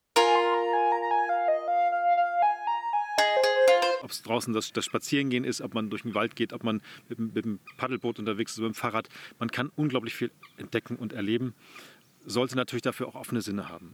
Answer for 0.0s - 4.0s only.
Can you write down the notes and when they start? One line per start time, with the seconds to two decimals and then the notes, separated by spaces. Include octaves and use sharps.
0.16 F4 A#4 G#5
0.36 C6
0.54 A#5
0.73 G#5
0.92 A#5
1.02 A#5
1.11 G#5
1.29 F5
1.48 D#5
1.68 F5
1.92 F5
2.17 F5
2.42 G#5
2.67 A#5
2.93 G#5
3.18 G#4 D#5
3.37 C5
3.43 G#4
3.56 C5
3.68 F4
3.82 C5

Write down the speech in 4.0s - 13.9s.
Ob es draußen das, das Spazierengehen ist, ob man durch den Wald geht, ob man mit, mit dem Paddelboot unterwegs ist, mit dem Fahrrad. Man kann unglaublich viel entdecken und erleben sollte natürlich dafür auch offene Sinne haben.